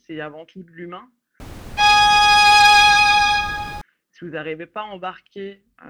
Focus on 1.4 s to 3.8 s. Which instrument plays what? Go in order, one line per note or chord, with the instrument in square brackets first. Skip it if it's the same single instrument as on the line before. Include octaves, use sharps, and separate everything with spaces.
[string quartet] G#5 D#6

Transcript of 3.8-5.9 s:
Si vous n'arrivez pas à embarquer